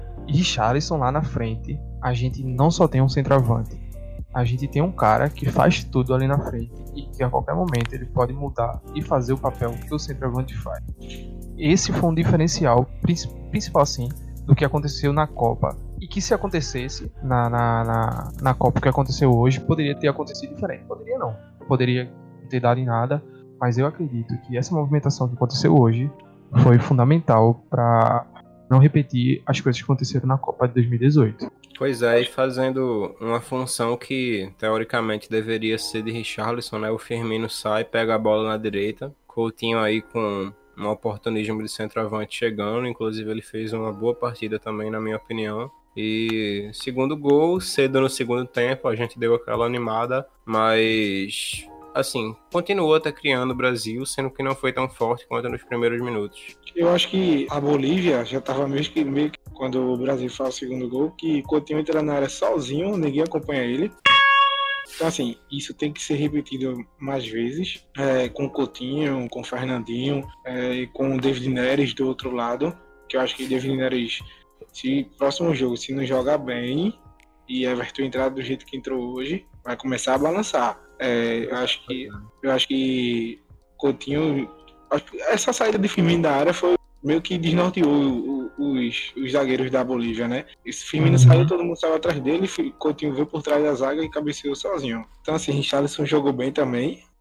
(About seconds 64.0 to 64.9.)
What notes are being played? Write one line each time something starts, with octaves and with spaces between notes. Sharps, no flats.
C#5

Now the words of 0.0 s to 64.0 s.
Richarlison lá na frente, a gente não só tem um centroavante, a gente tem um cara que faz tudo ali na frente e que a qualquer momento ele pode mudar e fazer o papel que o centroavante faz. Esse foi um diferencial princi- principal assim do que aconteceu na Copa e que se acontecesse na, na, na, na Copa que aconteceu hoje poderia ter acontecido diferente. Poderia não, poderia não ter dado em nada, mas eu acredito que essa movimentação que aconteceu hoje foi fundamental para não repetir as coisas que aconteceram na Copa de 2018. Pois é, e fazendo uma função que teoricamente deveria ser de Richarlison, né? O Firmino sai, pega a bola na direita, Coutinho aí com um oportunismo de centroavante chegando, inclusive ele fez uma boa partida também, na minha opinião. E segundo gol, cedo no segundo tempo, a gente deu aquela animada, mas assim, continuou até criando o Brasil, sendo que não foi tão forte quanto nos primeiros minutos. Eu acho que a Bolívia já tava meio que, meio quando o Brasil faz o segundo gol, que Coutinho entra na área sozinho, ninguém acompanha ele.